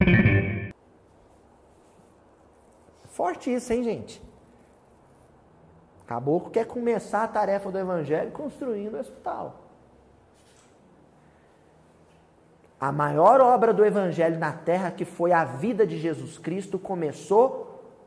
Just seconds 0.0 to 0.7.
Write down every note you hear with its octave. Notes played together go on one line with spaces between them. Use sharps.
F#3
F3
A2
F#3
G2